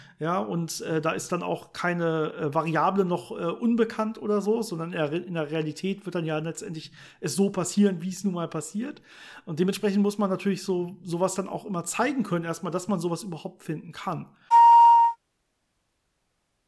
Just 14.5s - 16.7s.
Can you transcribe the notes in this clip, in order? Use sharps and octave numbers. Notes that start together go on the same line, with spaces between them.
A#5